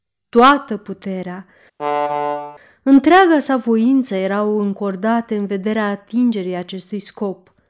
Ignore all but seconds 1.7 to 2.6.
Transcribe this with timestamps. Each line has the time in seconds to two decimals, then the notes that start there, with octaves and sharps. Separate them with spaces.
1.81 D3
2.10 D3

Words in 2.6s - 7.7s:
întreaga sa voință erau încordate în vederea atingerii acestui scop,